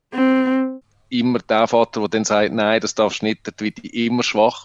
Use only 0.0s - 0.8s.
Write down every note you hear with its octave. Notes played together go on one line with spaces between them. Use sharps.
C4